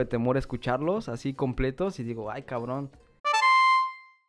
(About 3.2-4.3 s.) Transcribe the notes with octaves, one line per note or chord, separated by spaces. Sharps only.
D5
A5
C6